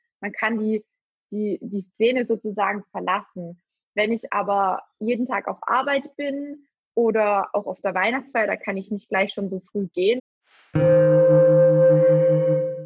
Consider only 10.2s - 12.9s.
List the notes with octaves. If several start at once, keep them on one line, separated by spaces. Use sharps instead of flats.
D#3 C5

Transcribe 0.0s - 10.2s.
Man kann die, die, die Szene sozusagen verlassen. Wenn ich aber jeden Tag auf Arbeit bin oder auch auf der Weihnachtsfeier, da kann ich nicht gleich schon so früh gehen.